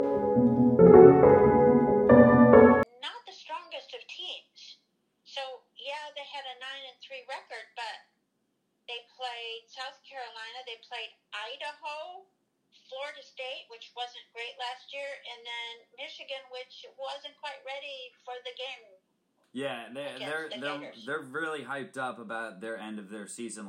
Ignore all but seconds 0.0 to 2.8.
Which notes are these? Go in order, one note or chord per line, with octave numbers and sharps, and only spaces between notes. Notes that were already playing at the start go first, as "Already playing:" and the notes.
Already playing: C#4 G#4 B4
G#3
B2
B2
F3 A4
G#4
F#4 A4
C#3
G#3 G#4 B4
D2
B3
G#3
B2 B4 D5
B2
B3 A4 C#5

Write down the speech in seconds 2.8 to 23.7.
not the strongest of teams. So yeah, they had a nine and three record, but they played South Carolina, they played Idaho, Florida State, which wasn't great last year, and then Michigan, which wasn't quite ready for the game yeah, they, they're the they're they're really hyped up about their end of their season